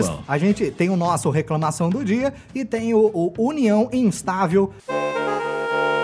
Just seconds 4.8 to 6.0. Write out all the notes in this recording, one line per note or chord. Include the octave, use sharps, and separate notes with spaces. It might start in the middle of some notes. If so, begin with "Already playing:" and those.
D2 C5
D2 A#4
G#4
D2 A#4
D2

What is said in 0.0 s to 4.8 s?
bom. a gente tem o nosso reclamação do dia e tem o, o União Instável,